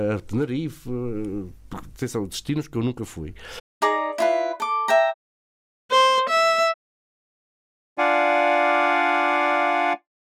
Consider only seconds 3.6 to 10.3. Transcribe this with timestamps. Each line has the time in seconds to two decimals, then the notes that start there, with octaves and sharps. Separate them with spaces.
3.82 D#4 G#4 D5 A#5
4.18 E4 F4 B4
4.60 A4 D6
4.88 E5 G5 A#5
5.91 C5
6.29 E5
7.98 D4 F4 D5 F5 F#5 G#5